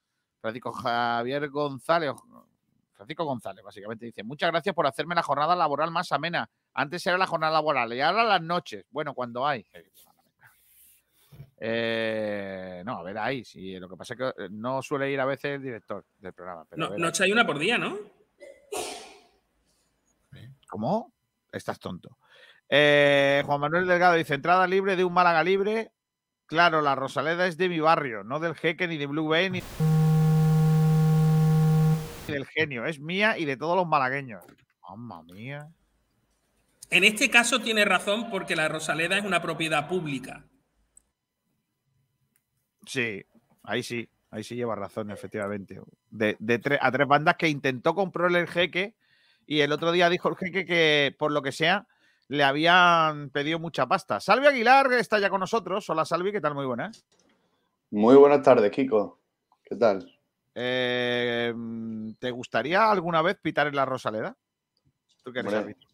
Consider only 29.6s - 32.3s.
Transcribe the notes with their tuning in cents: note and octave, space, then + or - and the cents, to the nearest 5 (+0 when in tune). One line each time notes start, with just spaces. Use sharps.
D#3 +15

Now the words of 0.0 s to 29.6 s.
Francisco Javier González, Francisco González, básicamente dice: Muchas gracias por hacerme la jornada laboral más amena. Antes era la jornada laboral y ahora las noches. Bueno, cuando hay. Eh, no, a ver, ahí sí. Lo que pasa es que eh, no suele ir a veces el director del programa. no, noche hay una por día, ¿no? ¿Cómo? Estás tonto. Eh, Juan Manuel Delgado dice: entrada libre de un Málaga libre. Claro, la Rosaleda es de mi barrio, no del jeque, ni de Blue Bay, ni